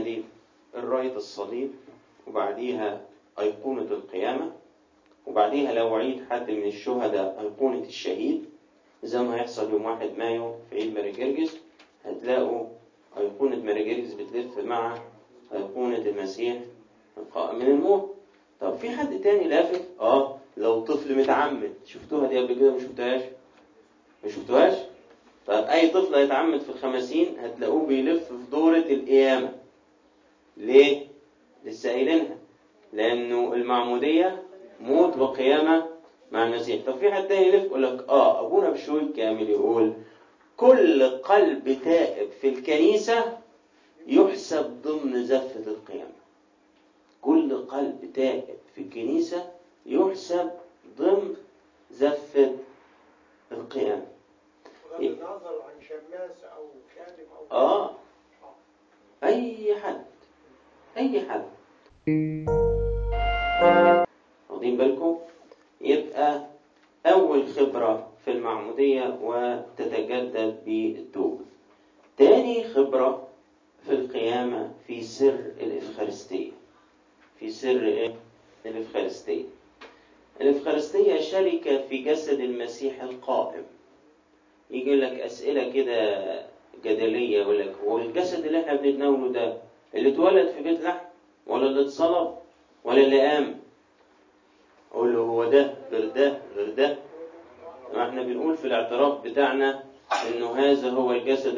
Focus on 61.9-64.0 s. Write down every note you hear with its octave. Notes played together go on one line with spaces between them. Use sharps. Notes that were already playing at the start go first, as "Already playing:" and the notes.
D#3
G1 A#4
F5
G2 F3 C5